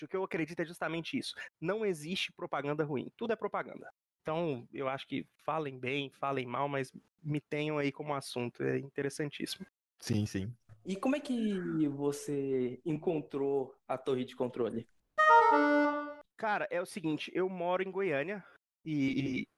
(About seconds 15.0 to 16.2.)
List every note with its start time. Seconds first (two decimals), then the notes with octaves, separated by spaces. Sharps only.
15.18 D#5
15.29 A#4
15.41 A4
15.52 D4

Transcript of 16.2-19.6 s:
Cara, é o seguinte, eu moro em Goiânia e.